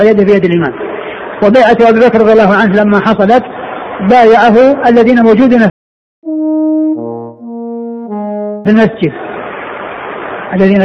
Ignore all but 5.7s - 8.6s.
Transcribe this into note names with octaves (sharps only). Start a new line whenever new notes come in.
D#4
A#2
A#3
G#3